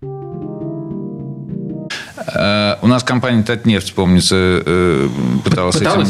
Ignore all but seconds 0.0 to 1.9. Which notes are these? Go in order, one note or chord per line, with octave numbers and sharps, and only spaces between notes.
C#3 G4
F4
E3 G#3
D#4
D3 E4
G3 A#3
C#3
E3 G3 A#3
D#4